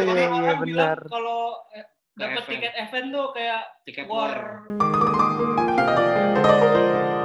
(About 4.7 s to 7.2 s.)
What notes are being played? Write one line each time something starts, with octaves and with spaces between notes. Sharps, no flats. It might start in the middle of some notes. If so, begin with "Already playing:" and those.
Already playing: G#3
D#3 D6
D#6
A#3 D6
D#6
C6
D#3 D6
A#3
F3 G#5
G5
C3 F5
D#5
F3 D5
G#3
D3 C5
D#5
D5
D3
A#4
F3 C5
D3